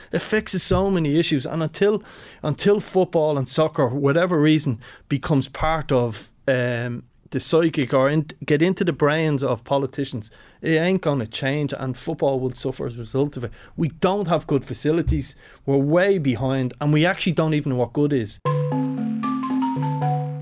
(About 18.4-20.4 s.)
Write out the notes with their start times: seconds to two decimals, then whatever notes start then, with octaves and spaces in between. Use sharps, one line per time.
18.45 D3 C6
18.72 C4
18.98 A3
19.23 C4 D6
19.43 C6
19.50 C4
19.62 A#5
19.76 D3
19.82 A5
20.02 D3 F#5